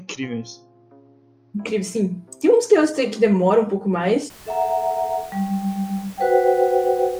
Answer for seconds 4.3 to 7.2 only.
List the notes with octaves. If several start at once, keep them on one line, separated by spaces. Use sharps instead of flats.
A4 E5 F#5 A#5
G3
F#4 B4 C5 F#5 G5